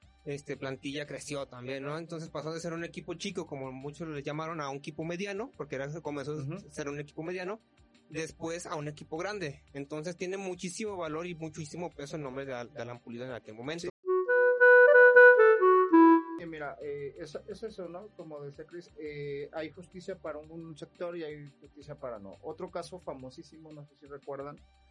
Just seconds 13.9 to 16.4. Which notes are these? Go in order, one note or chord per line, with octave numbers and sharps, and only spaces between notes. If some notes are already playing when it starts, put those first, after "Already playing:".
F#4
B4
B4
D5
B4
B4
A4
F#4
E4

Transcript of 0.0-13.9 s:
este, plantilla creció también, ¿no? Entonces pasó de ser un equipo chico, como muchos le llamaron, a un equipo mediano, porque era, comenzó a ser un equipo mediano, después a un equipo grande. Entonces tiene muchísimo valor y muchísimo peso el nombre de, Alan Pulido en aquel momento.